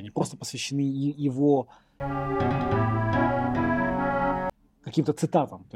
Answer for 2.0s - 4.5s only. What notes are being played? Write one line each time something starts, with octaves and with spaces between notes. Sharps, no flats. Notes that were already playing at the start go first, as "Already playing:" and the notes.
Already playing: C#3 C#4
G4
C#4
B2
C#3 G4
B2
A2 E4
E4
B2 C#4
G2
C#3 E4
F#3
C#4
F#3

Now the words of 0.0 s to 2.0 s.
они просто посвящены его